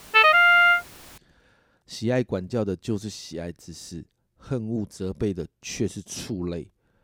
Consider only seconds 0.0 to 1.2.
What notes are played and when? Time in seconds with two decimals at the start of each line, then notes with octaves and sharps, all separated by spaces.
0.15 A4
0.24 D#5
0.33 F5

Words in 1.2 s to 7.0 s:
喜爱管教的，就是喜爱之事；恨恶责备的，却是畜类。